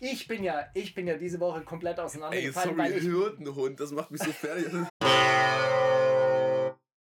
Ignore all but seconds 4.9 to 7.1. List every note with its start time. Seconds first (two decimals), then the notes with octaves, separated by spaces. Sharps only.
5.01 A2 C3